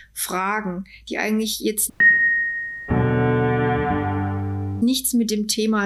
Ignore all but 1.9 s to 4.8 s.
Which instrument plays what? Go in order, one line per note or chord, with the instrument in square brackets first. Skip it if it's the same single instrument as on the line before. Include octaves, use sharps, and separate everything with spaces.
[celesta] A#6
[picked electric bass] D#2 B2 F#3 [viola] D3
[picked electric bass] G2